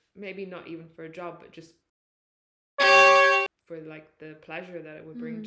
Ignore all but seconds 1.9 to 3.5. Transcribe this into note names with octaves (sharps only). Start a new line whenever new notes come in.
G4 C#5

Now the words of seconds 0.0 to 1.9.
Maybe not even for a job, but just